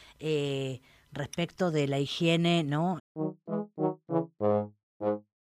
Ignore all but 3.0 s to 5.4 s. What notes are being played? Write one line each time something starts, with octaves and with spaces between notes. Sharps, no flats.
D#3 F#3
E3 G#3
D#3 F#3
C#3 E3
G#2
G#2